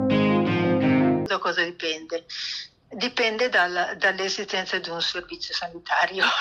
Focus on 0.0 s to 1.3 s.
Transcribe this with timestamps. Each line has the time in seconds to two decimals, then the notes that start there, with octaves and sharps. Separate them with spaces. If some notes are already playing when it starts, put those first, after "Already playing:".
Already playing: G#2 C4
0.11 D#3 G#3
0.29 F4
0.47 G#2 F3
0.64 C4
0.82 C3 D#3
1.00 F4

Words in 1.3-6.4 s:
da cosa dipende? Dipende dal, dall'esistenza di un servizio sanitario